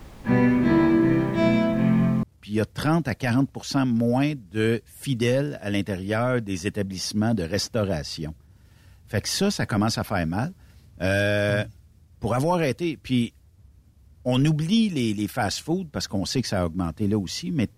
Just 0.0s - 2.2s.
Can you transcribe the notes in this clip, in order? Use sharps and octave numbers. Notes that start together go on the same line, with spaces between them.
B2 G3 B3
D#2 D3 G3 E4
C3 E3 G3
B2 F#3 A3 E4
C3 F3 A3